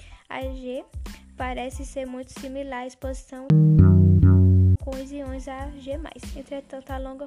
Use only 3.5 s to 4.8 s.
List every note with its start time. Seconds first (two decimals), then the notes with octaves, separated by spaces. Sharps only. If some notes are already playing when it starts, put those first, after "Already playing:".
Already playing: D#3 G3
3.79 F#2
4.22 F#2